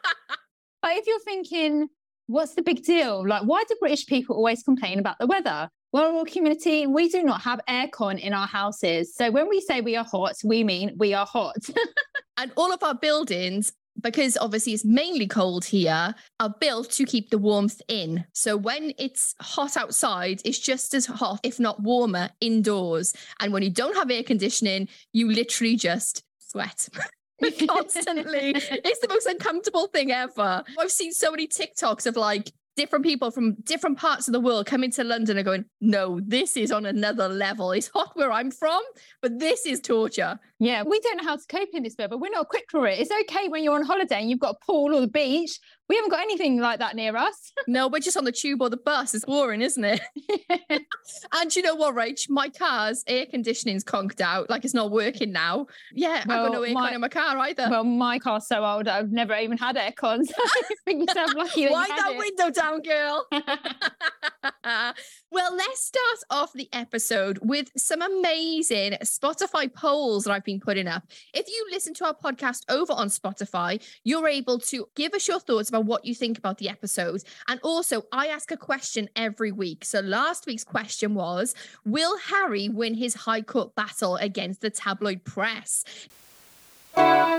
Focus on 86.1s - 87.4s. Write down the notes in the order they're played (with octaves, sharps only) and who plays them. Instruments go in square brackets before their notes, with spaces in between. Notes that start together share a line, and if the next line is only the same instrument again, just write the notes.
[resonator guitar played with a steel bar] D3 F#4 [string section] E4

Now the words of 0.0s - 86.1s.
but if you're thinking, what's the big deal? Like, why do British people always complain about the weather? Well, royal community, we do not have aircon in our houses. So when we say we are hot, we mean we are hot. and all of our buildings because obviously it's mainly cold here, are built to keep the warmth in. So when it's hot outside, it's just as hot, if not warmer, indoors. And when you don't have air conditioning, you literally just sweat. constantly. it's the most uncomfortable thing ever. I've seen so many TikToks of like different people from different parts of the world coming to London are going, no, this is on another level. It's hot where I'm from, but this is torture. Yeah, we don't know how to cope in this weather. We're not equipped for it. It's okay when you're on holiday and you've got a pool or the beach. We haven't got anything like that near us. no, we're just on the tube or the bus. It's boring, isn't it? and you know what, Rach? My car's air conditioning's conked out. Like it's not working now. Yeah, well, I've got no aircon in my car either. Well, my car's so old, I've never even had aircon. So I think yourself lucky. That Wind that it. window down, girl. well, let's start off the episode with some amazing Spotify polls that I've been putting up. If you listen to our podcast over on Spotify, you're able to give us your thoughts about what you think about the episode. And also, I ask a question every week. So last week's question was Will Harry win his High Court battle against the tabloid press?